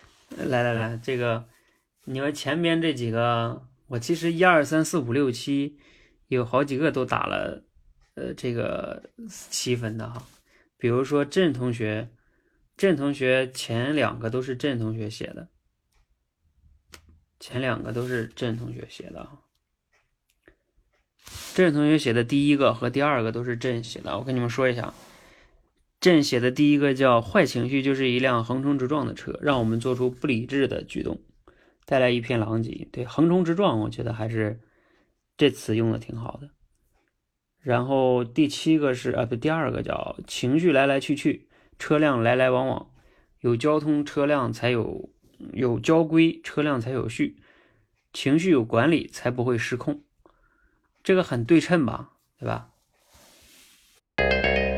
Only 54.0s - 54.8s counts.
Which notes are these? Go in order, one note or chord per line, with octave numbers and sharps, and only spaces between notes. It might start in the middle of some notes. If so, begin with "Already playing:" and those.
C2 G#4
C5
C2 C#5
D#5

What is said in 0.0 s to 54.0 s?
来来来，这个你们前边这几个，我其实一二三四五六七有好几个都打了。呃，这个七分的哈，比如说郑同学，郑同学前两个都是郑同学写的，前两个都是郑同学写的哈。郑同学写的第一个和第二个都是郑写的，我跟你们说一下，郑写的第一个叫“坏情绪就是一辆横冲直撞的车，让我们做出不理智的举动，带来一片狼藉”。对，横冲直撞，我觉得还是这词用的挺好的。然后第七个是啊，不，第二个叫情绪来来去去，车辆来来往往，有交通车辆才有有交规，车辆才有序，情绪有管理才不会失控，这个很对称吧，对吧？